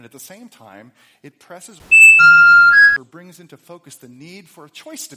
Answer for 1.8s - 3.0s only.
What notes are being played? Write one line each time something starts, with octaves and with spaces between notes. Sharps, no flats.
E7
F6
G#6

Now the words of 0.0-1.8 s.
at the same time, it presses